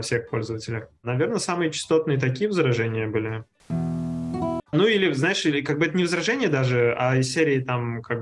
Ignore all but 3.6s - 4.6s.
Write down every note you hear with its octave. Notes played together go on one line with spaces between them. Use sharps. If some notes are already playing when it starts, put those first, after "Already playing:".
E2 B2
F#4
E4